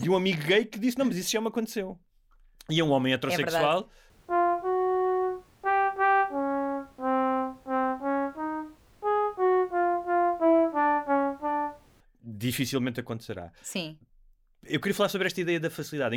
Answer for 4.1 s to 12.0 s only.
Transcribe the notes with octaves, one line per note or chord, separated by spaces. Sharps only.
F4
F#4
G4
G4
C#4
C4
C4
C#4
D#4
G#4
F#4
F4
F4
E4
D4
C#4
D4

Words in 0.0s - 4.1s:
de um amigo gay que disse: Não, mas isso já me aconteceu. E a um homem heterossexual